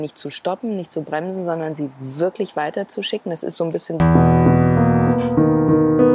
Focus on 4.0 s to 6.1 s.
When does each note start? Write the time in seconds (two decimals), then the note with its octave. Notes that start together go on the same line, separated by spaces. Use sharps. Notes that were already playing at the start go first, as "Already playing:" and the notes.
Already playing: E2
4.15 B2
4.46 B2
4.76 A#3
5.07 B3
5.37 D#3
5.68 D#3
5.99 B3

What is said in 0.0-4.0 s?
nicht zu stoppen, nicht zu bremsen, sondern sie wirklich weiterzuschicken. Das ist so ein bisschen